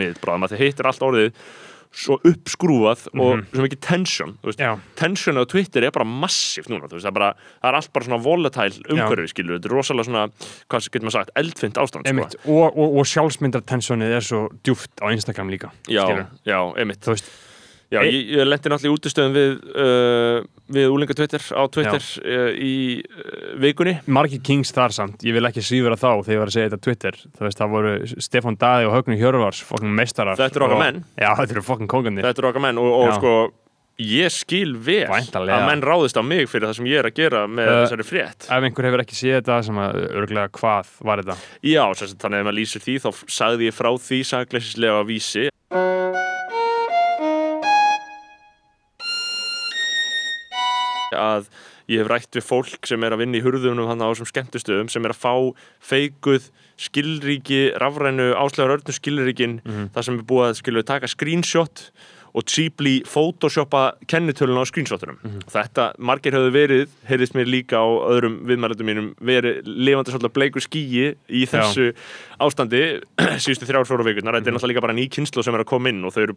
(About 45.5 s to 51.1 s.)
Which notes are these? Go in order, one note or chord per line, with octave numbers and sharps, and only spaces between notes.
F#3
F#5
A#4
F5
D#4
G#5
F6
A#6
F#5 B5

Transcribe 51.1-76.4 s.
að ég hef rætt við fólk sem er að vinna í hurðunum hann á þessum skemmtustöðum sem er að fá feikuð skilríki, rafrænu áslegar örnum skilríkin þar sem er búið að skilur taka screenshot og cheaply photoshoppa kennitölun á screenshotunum. Þetta, margir höfðu verið, heyrðist mér líka á öðrum viðmælandum mínum, verið lifandi svolítið bleiku skýi í þessu ástandi síðustu þrjár, fjóru vikurnar. Þetta er náttúrulega líka bara ný kynslu sem er að koma inn og þau eru